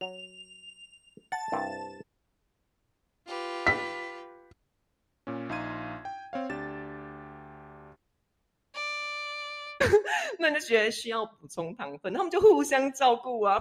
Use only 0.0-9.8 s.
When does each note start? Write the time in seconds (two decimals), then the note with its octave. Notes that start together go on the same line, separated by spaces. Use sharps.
0.01 F#3 F7
1.32 F#5 A5 A6
1.52 C2 G2 C4
3.27 F4 G4 B4
3.67 B6
5.27 A#2 C#4
5.49 A#1 D#4 F5 C6 G#6 D#7
6.05 G5
6.33 C4 C#5 F5
6.49 D2 D4 G4 A6 E7
8.75 D5